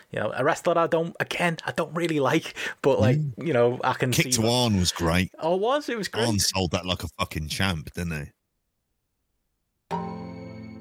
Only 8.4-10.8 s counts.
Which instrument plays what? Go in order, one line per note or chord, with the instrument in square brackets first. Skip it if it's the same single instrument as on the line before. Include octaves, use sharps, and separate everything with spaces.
[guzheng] F2 [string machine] A2 C4 C#7 [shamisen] G4 A#5 B5